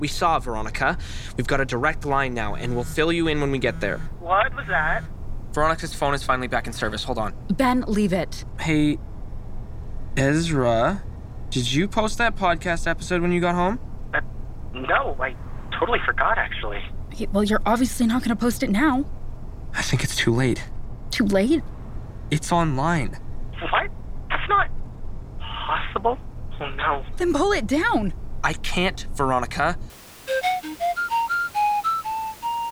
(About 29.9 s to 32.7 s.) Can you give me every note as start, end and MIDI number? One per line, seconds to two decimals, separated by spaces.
30.28 30.41 72
30.43 30.58 78
30.63 30.74 63
30.79 30.91 77
30.96 31.08 89
31.10 31.28 82
31.29 31.46 89
31.54 31.79 80
31.84 32.00 88
32.04 32.30 81
32.42 32.68 82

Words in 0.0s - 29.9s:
we saw, Veronica. We've got a direct line now, and we'll fill you in when we get there. What was that? Veronica's phone is finally back in service. Hold on. Ben, leave it. Hey, Ezra, did you post that podcast episode when you got home? Uh, no, I totally forgot actually. Okay, Well, you're obviously not gonna post it now. I think it's too late. Too late? It's online. What? That's not possible. Oh no. Then pull it down. I can't, Veronica.